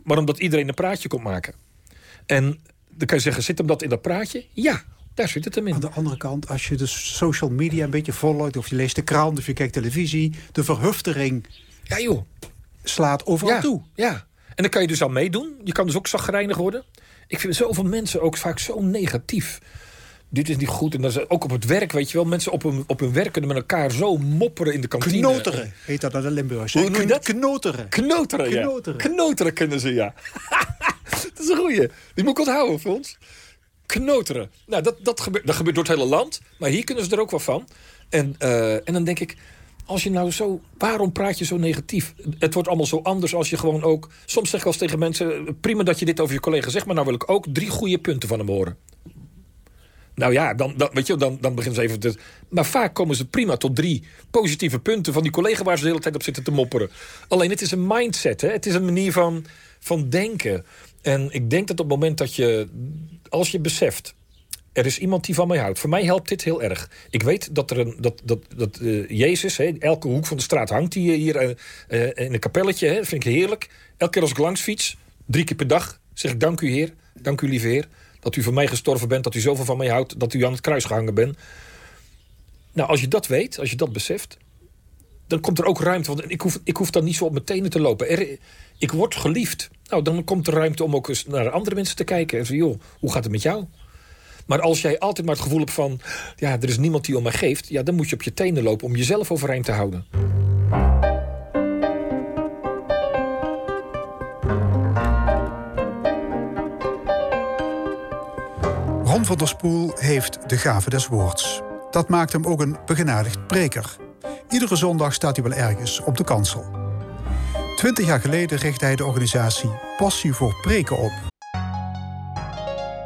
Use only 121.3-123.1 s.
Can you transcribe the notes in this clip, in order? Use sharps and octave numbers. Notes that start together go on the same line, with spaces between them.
G#5
F#2 C#3 F#3 F#5
G#5
F#5
G#1 G#2 D#3 F#3 G#5
F5
D#5
C#5
F5